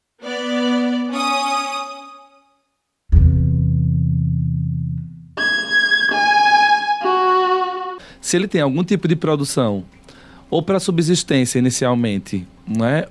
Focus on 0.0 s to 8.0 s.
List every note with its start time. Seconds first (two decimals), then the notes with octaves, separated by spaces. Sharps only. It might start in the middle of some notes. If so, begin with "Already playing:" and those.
0.23 B3 D5
1.11 C#4 D#6
3.12 E2 C3
5.38 G#6
6.12 G#5
7.01 F#4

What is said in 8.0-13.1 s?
Se ele tem algum tipo de produção, ou para subsistência inicialmente, né?